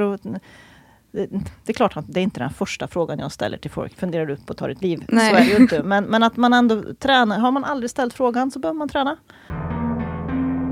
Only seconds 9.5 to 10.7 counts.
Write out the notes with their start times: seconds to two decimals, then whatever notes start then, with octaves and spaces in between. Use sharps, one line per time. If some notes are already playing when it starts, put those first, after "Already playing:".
Already playing: E1 E2 D3
9.70 A#3
9.99 A3
10.28 C4